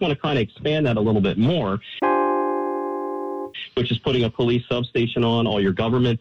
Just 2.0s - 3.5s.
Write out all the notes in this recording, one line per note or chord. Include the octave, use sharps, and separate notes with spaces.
D4 F4 G4 C5 G#5 C6